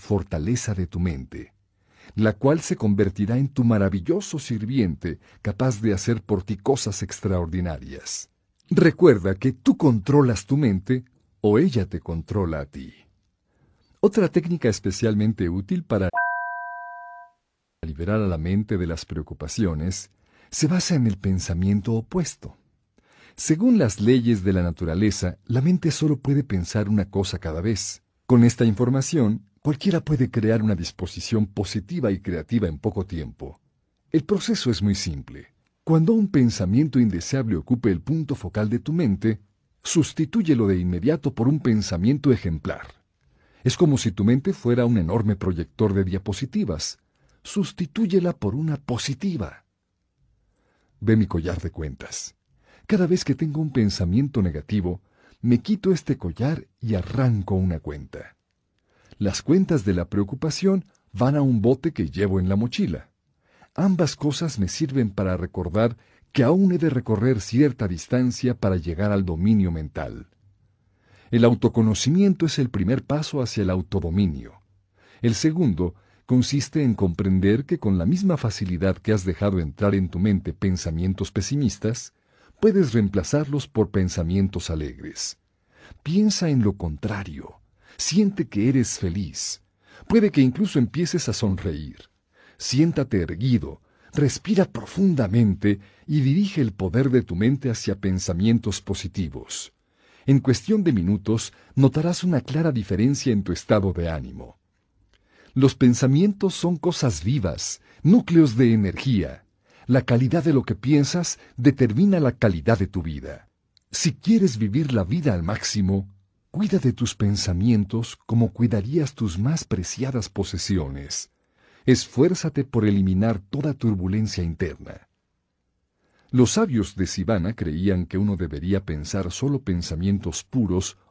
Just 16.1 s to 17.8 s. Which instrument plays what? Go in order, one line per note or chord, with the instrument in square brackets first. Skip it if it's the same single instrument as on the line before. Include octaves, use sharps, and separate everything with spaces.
[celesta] F5 B5 G6